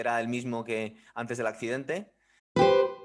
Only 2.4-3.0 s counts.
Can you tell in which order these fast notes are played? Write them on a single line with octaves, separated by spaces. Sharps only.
B4 G4 C5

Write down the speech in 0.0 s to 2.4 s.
era el mismo que antes del accidente.